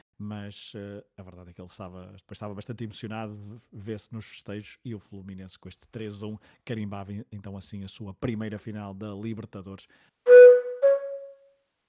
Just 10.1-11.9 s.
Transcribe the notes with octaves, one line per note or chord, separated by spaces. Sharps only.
B4
C#5